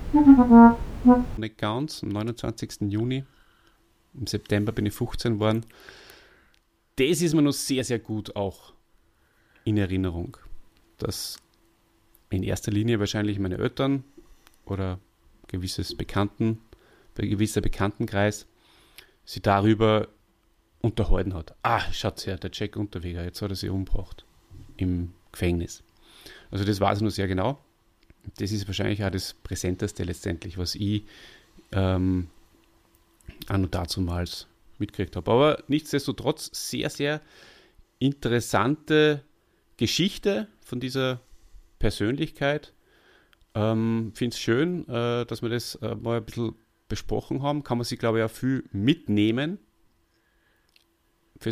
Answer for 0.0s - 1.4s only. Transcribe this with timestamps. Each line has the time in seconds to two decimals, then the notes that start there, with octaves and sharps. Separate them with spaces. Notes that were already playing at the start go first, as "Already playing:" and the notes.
0.14 D4
0.25 C#4
0.37 B3
0.49 A#3
1.05 B3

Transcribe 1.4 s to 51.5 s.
nicht ganz, am 29. Juni, im September bin ich 15 geworden. Das ist mir noch sehr, sehr gut auch in Erinnerung, dass in erster Linie wahrscheinlich meine Eltern oder gewisses Bekannten, gewisser Bekanntenkreis sie darüber unterhalten hat. Ah, schaut her, der Jack Unterweger, jetzt hat er sich umgebracht im Gefängnis. Also das weiß ich nur sehr genau. Das ist wahrscheinlich auch das Präsenteste letztendlich, was ich ähm, auch noch dazumals mitgekriegt habe. Aber nichtsdestotrotz sehr, sehr interessante Geschichte von dieser Persönlichkeit. Ähm, Finde es schön, äh, dass wir das äh, mal ein bisschen besprochen haben. Kann man sich, glaube ich, auch viel mitnehmen für